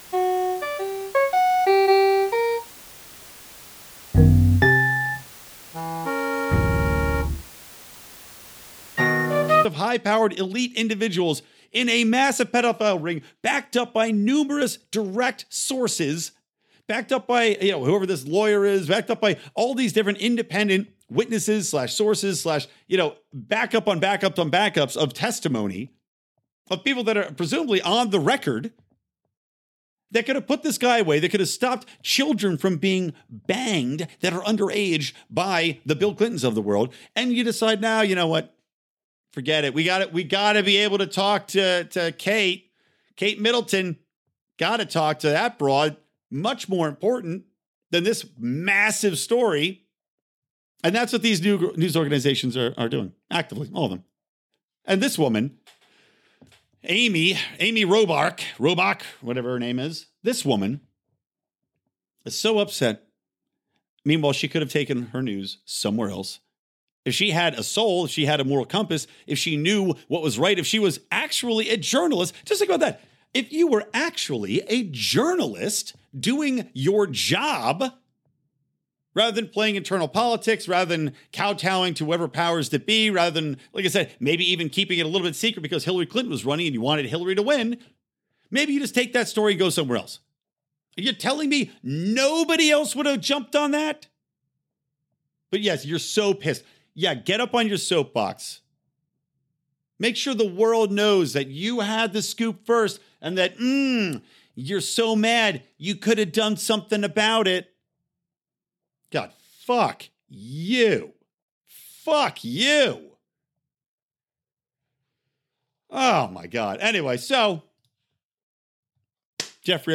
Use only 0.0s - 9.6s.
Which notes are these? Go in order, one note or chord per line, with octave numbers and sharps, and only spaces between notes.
F#4
D5
G4
C#5
F#5
G4
G4
A#4
G#1 F#2 D#3 B3
C3 G#5 A6
E3
C#4 A#4
D1 A1
B2 D#3 A#6
D5
D#5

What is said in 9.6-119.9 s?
of high powered elite individuals in a massive pedophile ring backed up by numerous direct sources, backed up by, you know, whoever this lawyer is, backed up by all these different independent witnesses slash sources slash, you know, backup on backups on backups of testimony of people that are presumably on the record that could have put this guy away, that could have stopped children from being banged that are underage by the Bill Clintons of the world. And you decide now, you know what? Forget it. We got it. We got to be able to talk to, to Kate, Kate Middleton. Got to talk to that broad. Much more important than this massive story. And that's what these new news organizations are, are doing actively, all of them. And this woman Amy, Amy Robach, Robach, whatever her name is, this woman is so upset. Meanwhile, she could have taken her news somewhere else. If she had a soul, if she had a moral compass, if she knew what was right, if she was actually a journalist, just think about that. If you were actually a journalist doing your job, rather than playing internal politics, rather than kowtowing to whoever powers that be, rather than, like I said, maybe even keeping it a little bit secret because Hillary Clinton was running and you wanted Hillary to win, maybe you just take that story and go somewhere else. Are you telling me nobody else would have jumped on that? But yes, you're so pissed. Yeah, get up on your soapbox. Make sure the world knows that you had the scoop first and that, mmm, you're so mad you could have done something about it. God, fuck you. Fuck you. Oh my God. Anyway, so Jeffrey